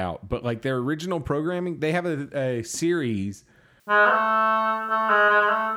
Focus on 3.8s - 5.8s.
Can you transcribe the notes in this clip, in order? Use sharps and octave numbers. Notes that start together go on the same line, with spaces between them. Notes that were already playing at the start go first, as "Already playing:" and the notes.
G#3
B3
A3
A3
G#3
G#3
G#3
A3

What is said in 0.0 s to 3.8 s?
out, but like their original programming, they have a, a series